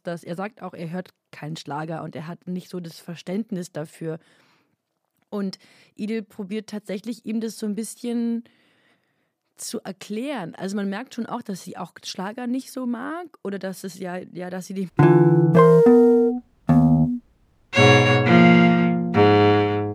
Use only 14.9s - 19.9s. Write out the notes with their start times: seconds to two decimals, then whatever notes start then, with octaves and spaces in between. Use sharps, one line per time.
14.99 D3 E3 F4
15.55 E3 A#4 C5 C6
15.86 B3
16.69 D#2 B3
17.73 G#2 B2 C#5
18.25 F3 A#3
19.14 G#2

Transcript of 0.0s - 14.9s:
dass er sagt auch, er hört keinen Schlager und er hat nicht so das Verständnis dafür. Und Idil probiert tatsächlich ihm das so ein bisschen zu erklären. Also man merkt schon auch, dass sie auch Schlager nicht so mag oder dass es ja, ja, dass sie dem